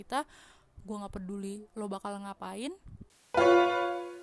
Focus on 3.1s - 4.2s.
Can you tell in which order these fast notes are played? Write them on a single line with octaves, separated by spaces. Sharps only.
B4 F4 C#5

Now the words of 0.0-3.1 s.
kita gue nggak peduli lo bakal ngapain